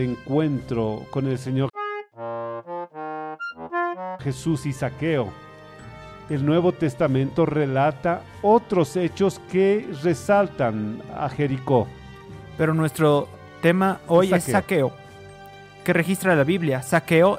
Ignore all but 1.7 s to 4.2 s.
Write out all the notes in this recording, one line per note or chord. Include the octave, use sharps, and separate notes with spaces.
G#4
A#2
F3
D#3
F6
E2
F4
F#3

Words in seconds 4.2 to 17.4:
Jesús y Saqueo, el Nuevo Testamento relata otros hechos que resaltan a Jericó. Pero nuestro tema hoy es saqueo, que registra la Biblia. Saqueo